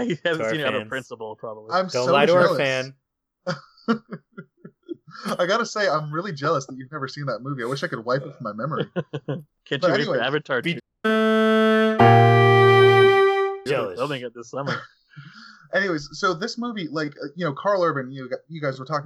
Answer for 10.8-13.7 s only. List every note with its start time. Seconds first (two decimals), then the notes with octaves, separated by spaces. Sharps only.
11.05 A3
11.99 A#2 G4 F5 G5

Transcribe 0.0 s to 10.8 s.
He hasn't our seen it out of principle, probably. I'm Don't so lie to jealous. our fan. I gotta say, I'm really jealous that you've never seen that movie. I wish I could wipe it from my memory. Can't but you wait anyways, for Avatar be 2?